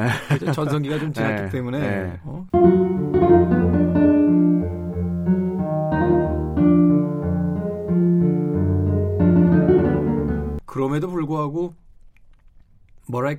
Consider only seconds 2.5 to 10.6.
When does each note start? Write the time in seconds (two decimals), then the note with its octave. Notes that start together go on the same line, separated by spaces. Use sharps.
2.54 F4
2.64 F#3 F#4
2.97 D3
3.14 F#4
3.22 F4
3.29 F2 D#4
3.51 B3
3.62 F2
3.73 D4
3.95 G#3 D4
4.27 F3
4.60 F2
4.93 F2
5.26 F#3
5.59 D#3
5.92 D#2 D#4
6.01 F4
6.10 D#4
6.24 D#2
6.57 F3 D4
6.89 D3
7.22 F2
7.56 G#3
7.88 F3
8.21 D3
8.53 F#2
8.86 G#3
9.19 F3 D4
9.36 D4
9.47 D4
9.52 D3 D#4
9.68 F#4
9.78 D4
9.84 D2 B3
10.06 A#3
10.17 D2
10.28 B3